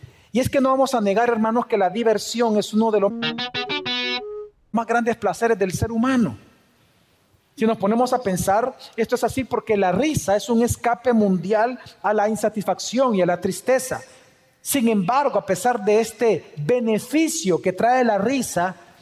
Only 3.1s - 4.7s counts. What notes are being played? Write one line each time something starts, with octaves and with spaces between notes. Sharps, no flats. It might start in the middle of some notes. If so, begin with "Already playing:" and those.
Already playing: A#3
D#3
B3
B3 G#4
G#4
D4 F#4
B3
F#4
G#4